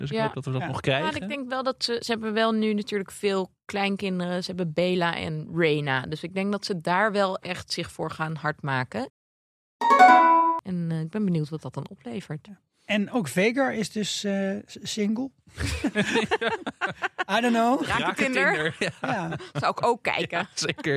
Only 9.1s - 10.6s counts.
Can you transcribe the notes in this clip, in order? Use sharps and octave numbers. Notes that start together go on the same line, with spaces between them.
A#5
C#5
F#5
E4